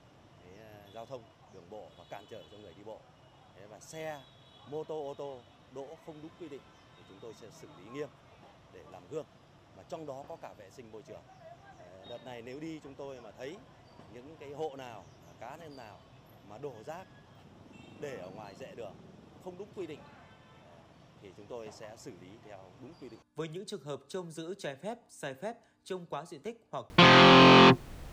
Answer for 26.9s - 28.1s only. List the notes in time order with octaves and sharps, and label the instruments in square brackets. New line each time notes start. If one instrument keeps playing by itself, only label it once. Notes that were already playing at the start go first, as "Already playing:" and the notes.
[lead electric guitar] C3 F3